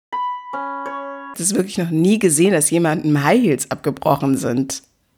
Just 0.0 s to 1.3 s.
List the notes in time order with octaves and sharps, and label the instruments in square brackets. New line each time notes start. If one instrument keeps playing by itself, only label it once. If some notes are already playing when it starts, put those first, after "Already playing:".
[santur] B5
C#4
C#5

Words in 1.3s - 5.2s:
das wirklich noch nie gesehen, dass jemandem High Heels abgebrochen sind.